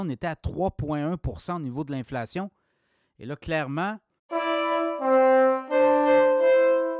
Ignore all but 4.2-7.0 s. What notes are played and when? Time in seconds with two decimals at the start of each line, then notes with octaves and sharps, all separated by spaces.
4.32 E4 D5
5.01 C4
5.70 D4 C5
6.06 C5
6.40 E4 C5